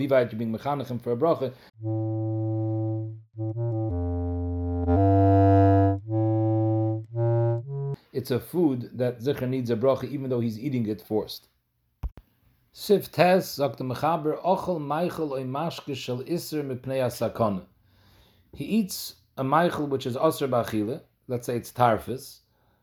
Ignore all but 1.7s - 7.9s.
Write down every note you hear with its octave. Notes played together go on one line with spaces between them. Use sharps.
A2
A2
A#2
A2
F2
F2
G2
A2
A#2
C#3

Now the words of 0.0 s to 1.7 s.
Vivayat, you being mechanechim for a bracha.